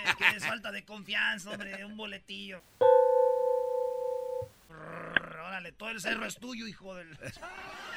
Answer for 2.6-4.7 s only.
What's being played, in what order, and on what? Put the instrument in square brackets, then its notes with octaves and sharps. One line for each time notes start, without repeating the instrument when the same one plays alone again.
[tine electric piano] B4 C5 A5